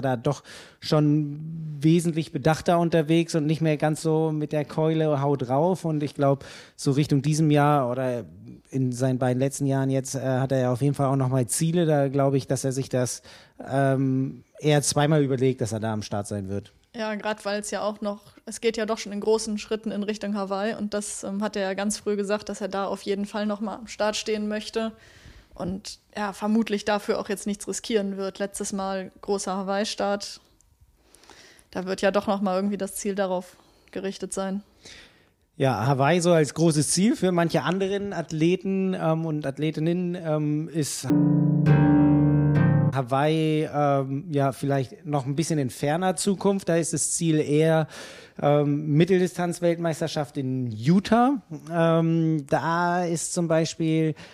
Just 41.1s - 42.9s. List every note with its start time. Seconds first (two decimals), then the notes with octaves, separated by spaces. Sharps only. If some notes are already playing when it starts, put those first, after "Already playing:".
Already playing: D3 F3 G#3 B3 D#4
41.66 D#2 D3 G3 A#3
42.55 A2 F3 A3 C4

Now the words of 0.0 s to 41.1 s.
da doch schon wesentlich bedachter unterwegs und nicht mehr ganz so mit der Keule haut drauf. Und ich glaube, so Richtung diesem Jahr oder in seinen beiden letzten Jahren jetzt äh, hat er ja auf jeden Fall auch nochmal Ziele. Da glaube ich, dass er sich das ähm, eher zweimal überlegt, dass er da am Start sein wird. Ja, gerade weil es ja auch noch, es geht ja doch schon in großen Schritten in Richtung Hawaii und das ähm, hat er ja ganz früh gesagt, dass er da auf jeden Fall nochmal am Start stehen möchte und ja, vermutlich dafür auch jetzt nichts riskieren wird. Letztes Mal großer Hawaii-Start, da wird ja doch nochmal irgendwie das Ziel darauf gerichtet sein. Ja, Hawaii so als großes Ziel für manche anderen Athleten ähm, und Athletinnen ähm, ist